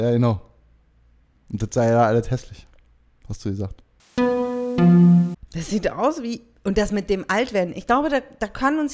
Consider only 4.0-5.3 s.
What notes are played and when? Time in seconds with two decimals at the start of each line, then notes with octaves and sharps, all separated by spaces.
4.18 B3
4.78 F3